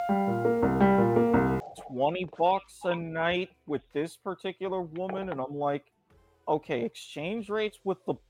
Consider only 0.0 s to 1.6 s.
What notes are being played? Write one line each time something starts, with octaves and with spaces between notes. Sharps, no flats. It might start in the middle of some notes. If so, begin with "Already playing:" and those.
Already playing: F5
G3
A#2
A#3
C2
G3
A#2
A#3
C2